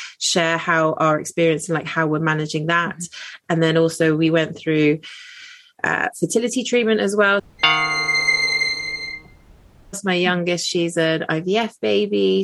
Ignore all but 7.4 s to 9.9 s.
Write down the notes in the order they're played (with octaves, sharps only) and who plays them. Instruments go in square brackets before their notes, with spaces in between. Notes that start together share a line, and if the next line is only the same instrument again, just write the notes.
[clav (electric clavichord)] D#3 F5 F#5 [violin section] C7